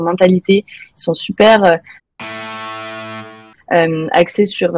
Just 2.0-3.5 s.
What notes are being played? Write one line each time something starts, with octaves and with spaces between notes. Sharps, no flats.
A2 A3